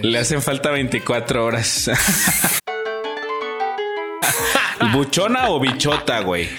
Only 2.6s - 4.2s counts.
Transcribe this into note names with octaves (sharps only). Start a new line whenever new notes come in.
A3 F#5
A3 G5
D4 G#5
A5
A4
C6
B3 C#6
G4
G#4
E4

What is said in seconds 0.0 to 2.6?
Le hacen falta 24 horas.